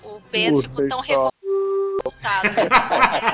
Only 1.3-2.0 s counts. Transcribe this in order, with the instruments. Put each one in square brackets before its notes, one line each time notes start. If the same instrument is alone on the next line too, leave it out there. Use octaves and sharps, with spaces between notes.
[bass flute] G4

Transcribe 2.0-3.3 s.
revoltado.